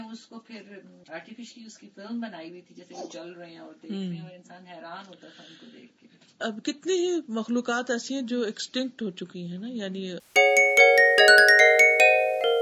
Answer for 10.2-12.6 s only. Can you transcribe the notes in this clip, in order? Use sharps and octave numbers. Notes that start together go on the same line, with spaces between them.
G#4 C#5 F#5 C#7
C#7
A#4 C#5 F#5 C#7
A#6
G#4 D#5 F#5 G#6
F#6
G#6
A#6
A#4 D#5 F#5 C7
C#7
C5 D#5 F#5 D#7
A#4 F5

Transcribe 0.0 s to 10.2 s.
اس کو پھر آرٹیفیشلی اس کی فلم بنائی ہوئی تھی جیسے وہ چل رہے ہیں اور دیکھ رہے ہیں اور انسان حیران ہوتا تھا ان کو دیکھ کے۔ اب کتنی ہی مخلوقات ایسی ہیں جو ایکسٹنکٹ ہو چکی ہیں نا یعنی